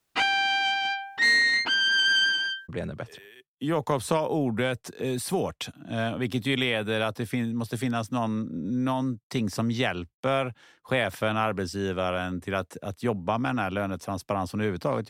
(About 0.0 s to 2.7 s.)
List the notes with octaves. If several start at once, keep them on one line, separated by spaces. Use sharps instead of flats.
G5
A#6 C7
G6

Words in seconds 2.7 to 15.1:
bli ännu bättre. Jakob sa ordet eh, svårt, eh, vilket ju leder att det fin- måste finnas någon, någonting som hjälper chefen, arbetsgivaren till att, att jobba med den här lönetransparensen och överhuvudtaget